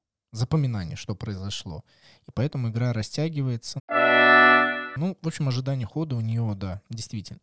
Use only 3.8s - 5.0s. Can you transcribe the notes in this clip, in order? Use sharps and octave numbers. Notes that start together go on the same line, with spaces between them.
B2 D4 D5 E5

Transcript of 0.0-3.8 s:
запоминание, что произошло. И поэтому игра растягивается.